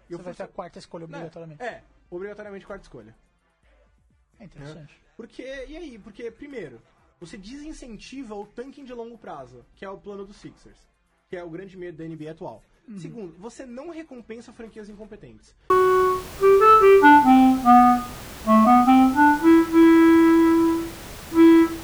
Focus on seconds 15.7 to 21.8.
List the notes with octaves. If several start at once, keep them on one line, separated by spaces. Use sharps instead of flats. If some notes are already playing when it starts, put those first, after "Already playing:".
Already playing: F#4
G4
A4
G4
D4
C4
B3
A3
B3
C4
D4
E4
E4
E4